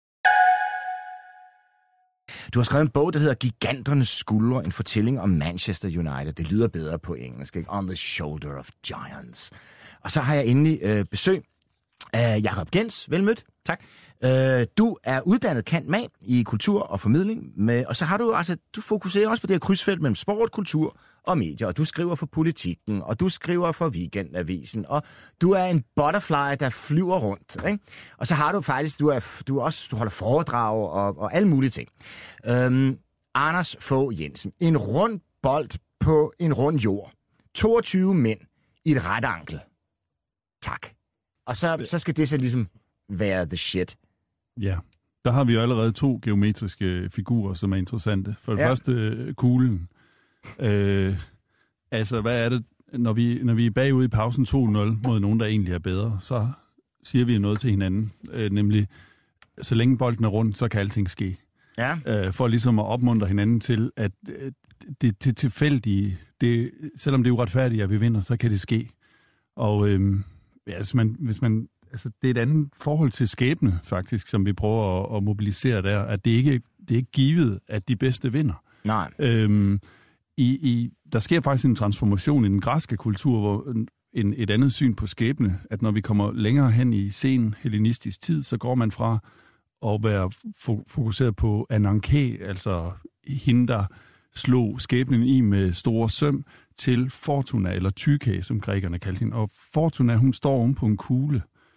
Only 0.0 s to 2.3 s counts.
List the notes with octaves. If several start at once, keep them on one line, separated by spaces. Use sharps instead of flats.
F#5 G#5